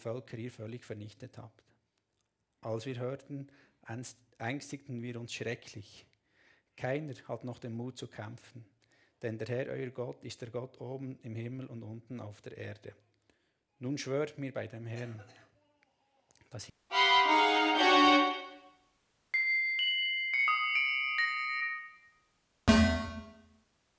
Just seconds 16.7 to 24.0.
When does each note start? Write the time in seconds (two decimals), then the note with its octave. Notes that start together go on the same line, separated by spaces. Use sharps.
16.91 G4 F5 F#5 B5 C6 D#6
17.25 D#4 G#4 F5 F#5
17.75 D4 F#4 G4 C#5 F#5 G6
19.34 C7
19.79 F#7
20.34 C#7
20.48 D#6
20.75 D7
21.18 A#6
22.68 E2 A3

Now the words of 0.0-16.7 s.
Völker ihr völlig vernichtet habt. Als wir hörten, ängstigten wir uns schrecklich. Keiner hat noch den Mut zu kämpfen, denn der Herr, euer Gott, ist der Gott oben im Himmel und unten auf der Erde. Nun schwört mir bei dem Herrn, dass